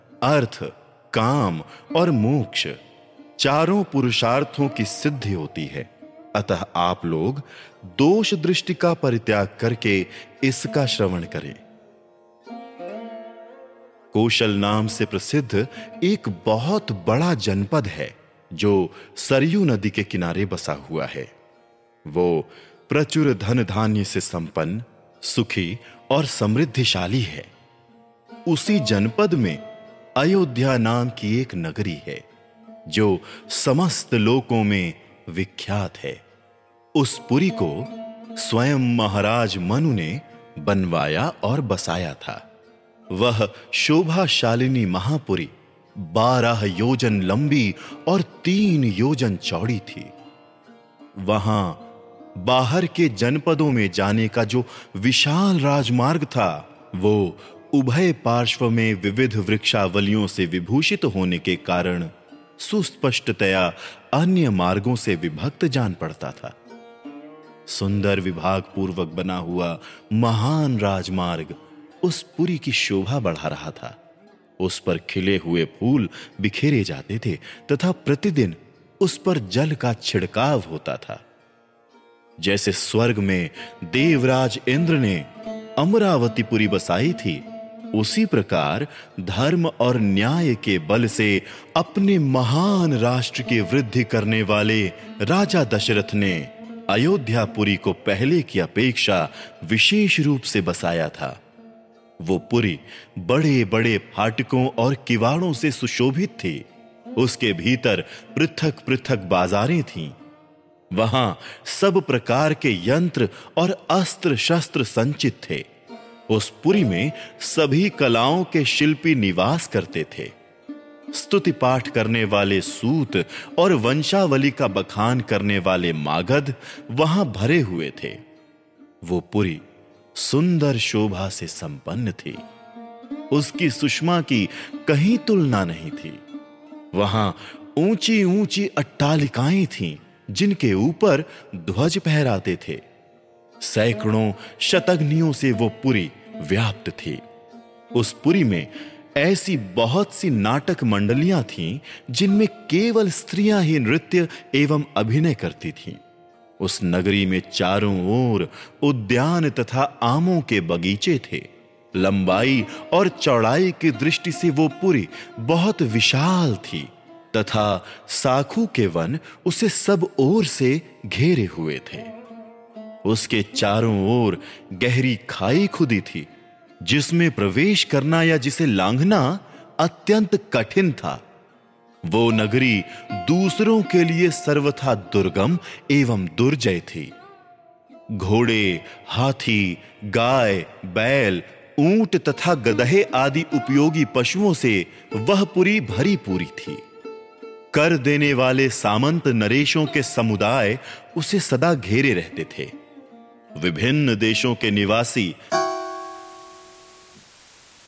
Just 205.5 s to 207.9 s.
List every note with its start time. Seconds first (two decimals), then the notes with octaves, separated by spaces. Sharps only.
205.52 E4 F#4 G5